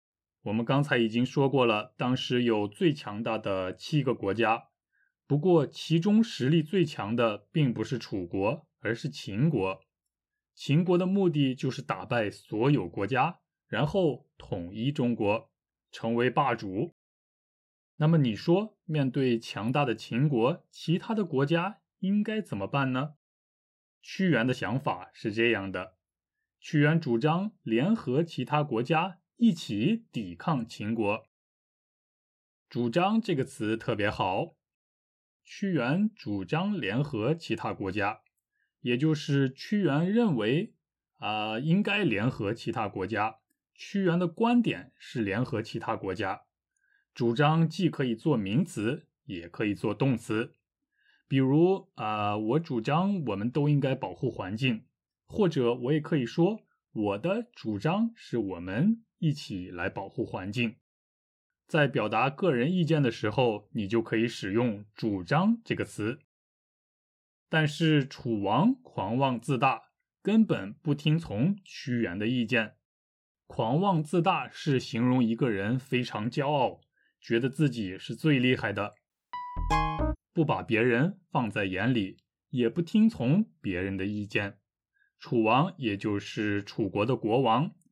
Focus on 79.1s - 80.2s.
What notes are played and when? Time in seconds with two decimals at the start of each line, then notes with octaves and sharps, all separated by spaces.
79.33 B5
79.57 E1
79.70 D#3 G#5 C6 C#6
79.99 A#1 D4 D#4